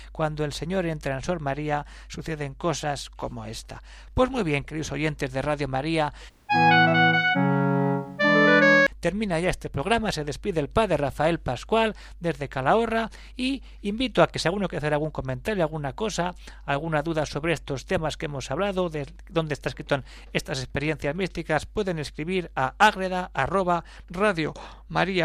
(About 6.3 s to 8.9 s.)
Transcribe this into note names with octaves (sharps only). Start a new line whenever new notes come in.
A2 E3 B3 G#5
F#5
E5
F#5
F#5
C#3 F#3 C#4
E3 G#3 D4 D5
A4
B4
C#5